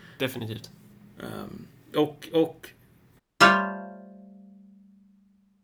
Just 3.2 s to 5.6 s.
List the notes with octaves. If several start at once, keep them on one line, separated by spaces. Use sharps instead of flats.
G3 A3 F4 C5 C#5 F5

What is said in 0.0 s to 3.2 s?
definitivt. Um, och, och